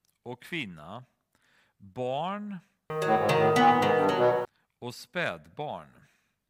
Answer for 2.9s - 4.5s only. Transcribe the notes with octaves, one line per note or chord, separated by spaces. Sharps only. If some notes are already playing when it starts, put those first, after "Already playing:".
Already playing: D#3
A2 F#3
G#2
D#3
A2
A#2 B3
G#2
D#3
G2
F#3
B2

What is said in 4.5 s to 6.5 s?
och spädbarn,